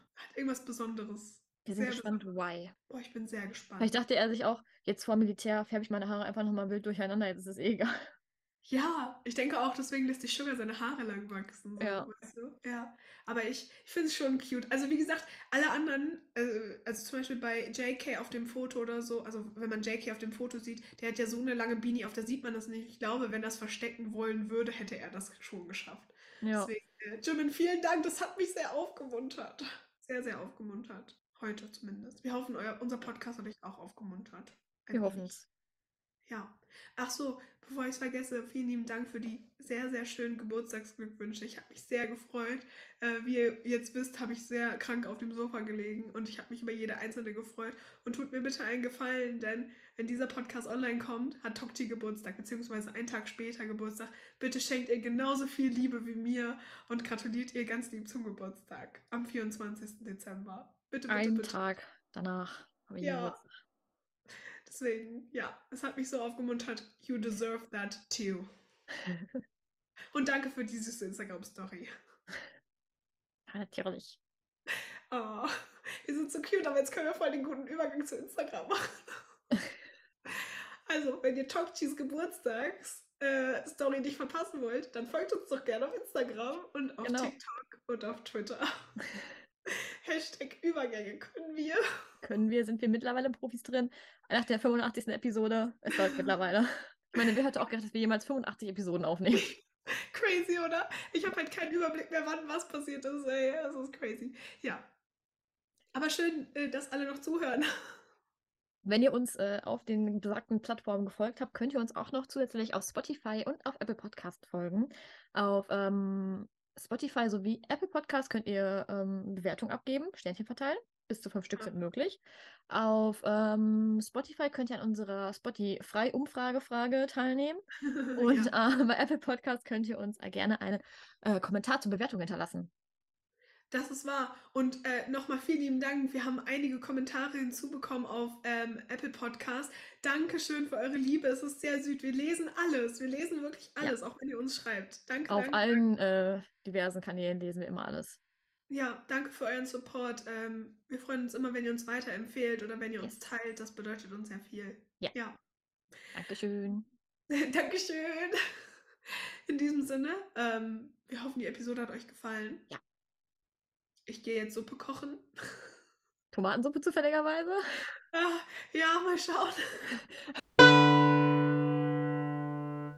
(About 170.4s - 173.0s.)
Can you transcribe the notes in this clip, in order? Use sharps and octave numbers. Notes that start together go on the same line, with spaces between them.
D3 B4